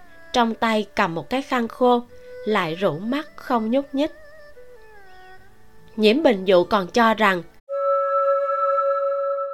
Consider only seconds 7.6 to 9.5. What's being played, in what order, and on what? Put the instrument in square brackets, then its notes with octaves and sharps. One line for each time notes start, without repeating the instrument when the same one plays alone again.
[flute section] C#5 E6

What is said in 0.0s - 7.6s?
trong tay cầm một cái khăn khô lại rũ mắt không nhúc nhích. Nhiễm bình dụ còn cho rằng